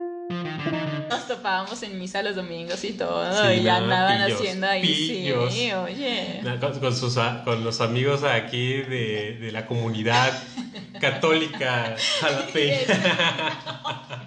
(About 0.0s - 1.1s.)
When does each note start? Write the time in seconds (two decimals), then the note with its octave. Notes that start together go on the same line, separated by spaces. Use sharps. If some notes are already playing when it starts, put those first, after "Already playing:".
Already playing: F4
0.30 F3
0.45 D#3
0.59 D3
0.67 E4
0.73 E3 D#4
0.86 D3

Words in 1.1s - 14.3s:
Nos topábamos en misa los domingos y todo. Sí, y andaban pillos, haciendo ahí. pillos. Sí, oye. Con, con sus, con los amigos aquí de, de la comunidad católica jalapeña.